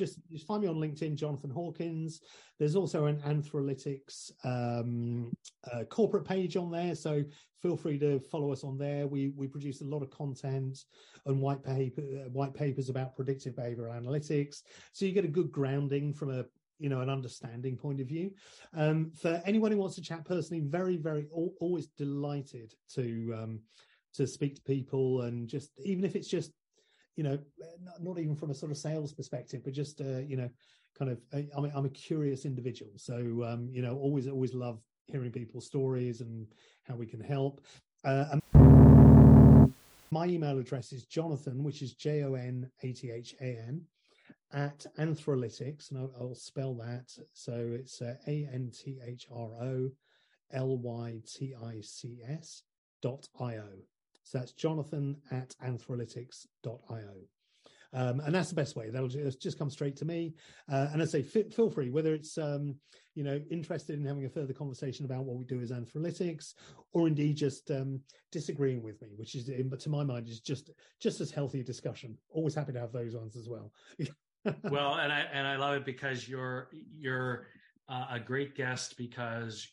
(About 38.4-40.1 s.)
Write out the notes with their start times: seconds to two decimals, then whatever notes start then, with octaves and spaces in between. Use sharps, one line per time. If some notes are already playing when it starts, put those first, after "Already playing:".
38.55 D2 A2 C3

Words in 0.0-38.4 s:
just just find me on LinkedIn, Jonathan Hawkins. There's also an Anthrolytics um, uh, corporate page on there, so feel free to follow us on there. We we produce a lot of content and white paper uh, white papers about predictive behavioral analytics, so you get a good grounding from a you know an understanding point of view. Um, for anyone who wants to chat personally very very always delighted to um, to speak to people and just even if it's just you know not, not even from a sort of sales perspective but just uh, you know kind of uh, I'm, a, I'm a curious individual. So um, you know always always love hearing people's stories and how we can help. Uh, and